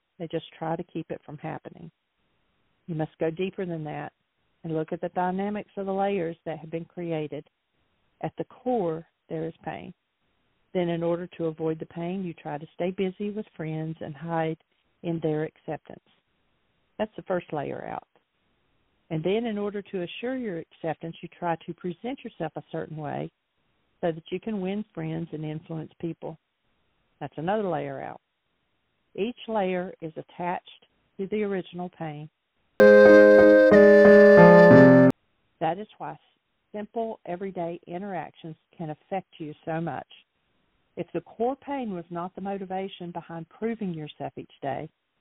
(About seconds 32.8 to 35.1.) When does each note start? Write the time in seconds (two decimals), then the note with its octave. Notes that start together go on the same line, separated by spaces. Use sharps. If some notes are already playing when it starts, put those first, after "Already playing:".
Already playing: G#3 C5
33.05 D#4
33.38 D#4
33.71 G#3 D#5
33.75 D5
34.05 G#3
34.37 F3
34.71 C3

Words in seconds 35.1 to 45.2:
that is why simple everyday interactions can affect you so much. If the core pain was not the motivation behind proving yourself each day,